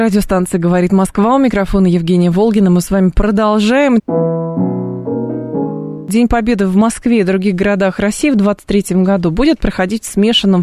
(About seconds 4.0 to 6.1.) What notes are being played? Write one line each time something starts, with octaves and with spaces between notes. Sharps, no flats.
E3 B3 E4
B2 F#3 C#4
B2 A#3 C#4 D#4
D#4
D#3 G#3 C#4